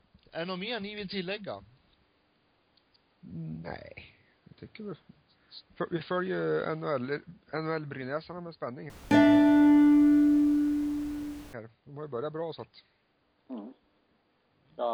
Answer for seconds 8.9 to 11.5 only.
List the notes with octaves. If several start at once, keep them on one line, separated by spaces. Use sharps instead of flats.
D4 D5 E5